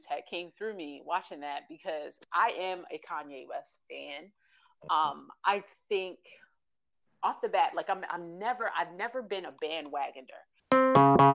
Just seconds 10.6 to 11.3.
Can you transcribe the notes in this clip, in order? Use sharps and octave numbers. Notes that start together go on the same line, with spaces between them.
C4
C#3
C#3